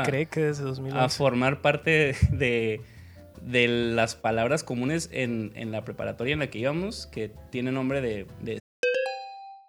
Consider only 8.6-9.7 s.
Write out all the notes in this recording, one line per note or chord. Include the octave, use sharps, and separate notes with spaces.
B4
C5
G5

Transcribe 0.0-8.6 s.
Cree que desde 2011. A formar parte de, de las palabras comunes en, la preparatoria en la que íbamos, que tiene nombre de,